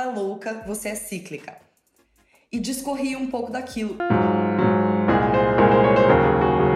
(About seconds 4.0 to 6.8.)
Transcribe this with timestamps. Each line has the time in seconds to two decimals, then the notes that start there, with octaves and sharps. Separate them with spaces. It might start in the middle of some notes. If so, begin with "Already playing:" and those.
Already playing: F4
4.10 G#2 F#3
4.58 G#2 F#3
5.08 C2 A#2 G#3 G#4
5.34 C5
5.58 C2 A#2 G#3 A#4
5.71 C5
5.84 C#5
5.96 C5
6.08 D#2 C#3 F#3 A#4
6.24 G#4
6.41 F#4
6.60 C#3 F#3